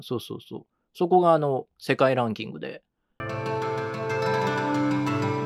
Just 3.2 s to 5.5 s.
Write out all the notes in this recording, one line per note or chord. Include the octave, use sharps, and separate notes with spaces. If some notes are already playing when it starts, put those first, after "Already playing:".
Already playing: A2 C3 D5
A3
A3
C3
C3
A3
C3 C5
G3 A4
E4
G3
D4
C3
C3
G3
A2 E5
G3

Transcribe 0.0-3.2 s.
そうそうそう。そこがあの、世界ランキングで